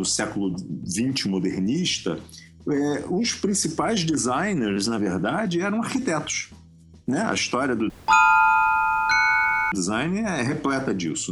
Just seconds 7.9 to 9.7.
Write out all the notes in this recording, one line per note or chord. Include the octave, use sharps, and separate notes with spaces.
A5 B5 D#6 F6 D#7
F#6 C#7